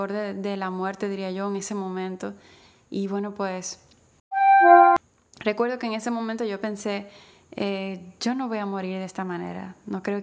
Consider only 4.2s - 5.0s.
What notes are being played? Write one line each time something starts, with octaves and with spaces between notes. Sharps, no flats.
G5
F4